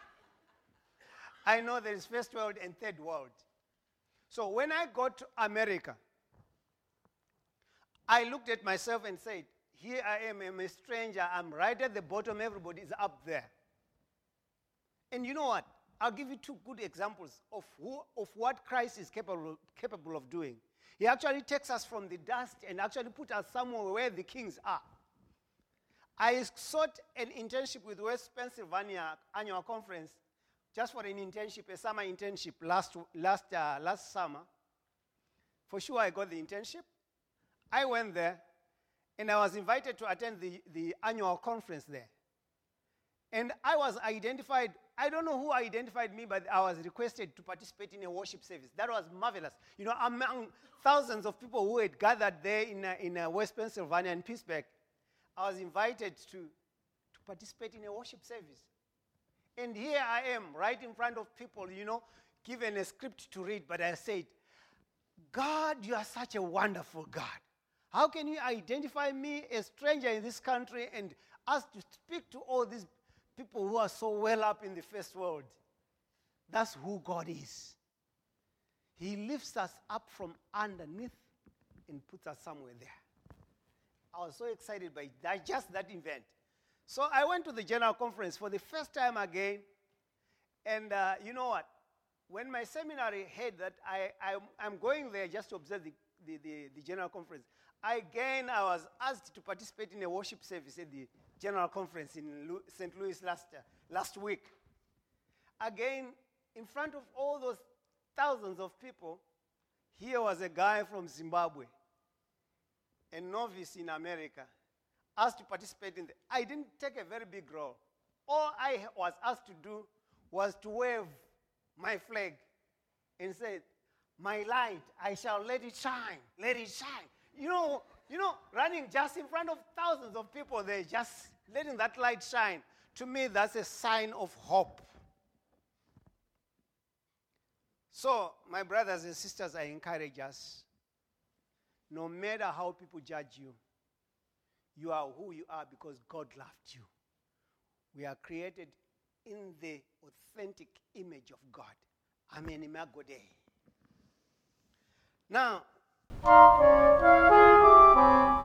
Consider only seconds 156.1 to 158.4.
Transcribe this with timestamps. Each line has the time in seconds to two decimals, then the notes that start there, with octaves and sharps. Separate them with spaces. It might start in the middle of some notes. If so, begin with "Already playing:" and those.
156.24 D#4 D5 F5 A#5 C6
156.58 C#4 C#5 D5
157.00 E4 C#5 F5
157.30 F4 G#4
157.61 G4 E5 D6
157.95 C4 C#5 G#5 B5 D6